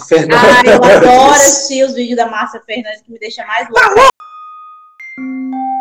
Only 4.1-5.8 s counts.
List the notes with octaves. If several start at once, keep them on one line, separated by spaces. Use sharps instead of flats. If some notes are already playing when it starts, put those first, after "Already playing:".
D#6
C7
C4
G5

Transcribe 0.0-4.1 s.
Fernandes. Ah, eu adoro assistir os vídeos da Márcia Fernandes, que me deixa mais louca.